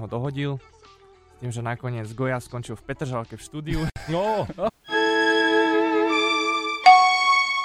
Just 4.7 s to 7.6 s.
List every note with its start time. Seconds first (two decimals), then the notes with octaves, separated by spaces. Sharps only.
4.90 E4 A4 G#6
6.09 D6
6.86 F#5 C#6